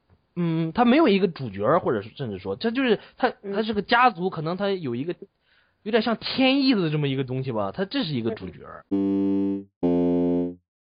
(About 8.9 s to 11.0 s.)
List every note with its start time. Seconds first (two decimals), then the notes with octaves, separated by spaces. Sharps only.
8.91 G2
9.83 F2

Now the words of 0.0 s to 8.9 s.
嗯，他没有一个主角，或者是甚至说，他就是他他是个家族，可能他有一个有点像天意的这么一个东西吧，他这是一个主角。